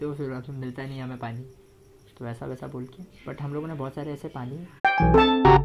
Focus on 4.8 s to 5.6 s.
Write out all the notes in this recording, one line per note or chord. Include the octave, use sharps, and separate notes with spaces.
G5
B1 E3 G#5
C4 A4 A5
G#1 C#3 F#4 G4 A#5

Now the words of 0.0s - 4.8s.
हो फिर मिलता नहीं हमें पानी। तो ऐसा वैसा बोल के। बट हम लोगों ने बहुत सारे ऐसे पानी